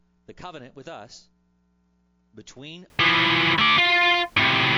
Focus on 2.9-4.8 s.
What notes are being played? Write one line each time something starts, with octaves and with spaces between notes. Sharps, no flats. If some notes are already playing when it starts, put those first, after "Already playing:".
E3 F3
A3 D5
F4
A2 C3